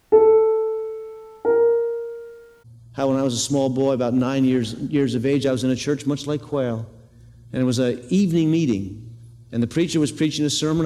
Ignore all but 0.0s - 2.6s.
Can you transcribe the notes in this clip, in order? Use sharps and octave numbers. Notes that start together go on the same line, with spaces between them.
A4
A#4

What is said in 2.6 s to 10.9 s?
How, when I was a small boy, about nine years, years of age, I was in a church much like Quail. And it was an evening meeting. And the preacher was preaching a sermon.